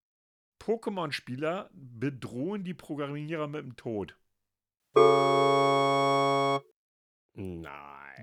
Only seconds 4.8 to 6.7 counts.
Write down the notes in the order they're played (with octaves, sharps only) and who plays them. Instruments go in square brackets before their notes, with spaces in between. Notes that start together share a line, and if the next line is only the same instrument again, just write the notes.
[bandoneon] C#3 C#6 [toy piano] F#4 G#4 A4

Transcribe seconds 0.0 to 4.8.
Pokémon-Spieler bedrohen die Programmierer mit dem Tod.